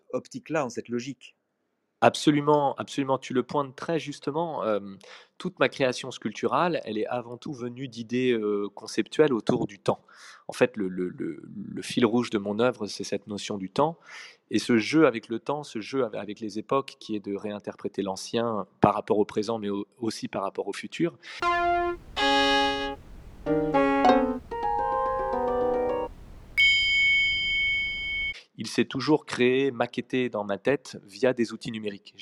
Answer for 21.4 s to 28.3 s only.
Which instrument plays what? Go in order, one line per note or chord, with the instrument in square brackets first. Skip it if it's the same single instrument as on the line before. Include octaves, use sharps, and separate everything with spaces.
[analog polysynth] F4
[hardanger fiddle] C#4 G#4
[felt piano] D#3 D4 A#4
[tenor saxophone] C#4 [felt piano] G#4 C#5
[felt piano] B3 C4 A4 [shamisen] C5 F#5
[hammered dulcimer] A#4
G#5
C5
C5
G#5
G4
B3
D5
D#3
A#4
C#5
[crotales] C#7 G7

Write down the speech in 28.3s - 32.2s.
il s'est toujours créé, maquetté dans ma tête via des outils numériques.